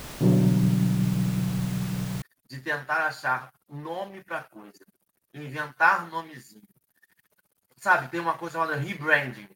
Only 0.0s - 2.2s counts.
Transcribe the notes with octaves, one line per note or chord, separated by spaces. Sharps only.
B2 D3 E3 F#3 G3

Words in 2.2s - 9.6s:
de tentar achar nome para coisa, inventar nomezinho. Sabe, tem uma coisa chamada rebranding.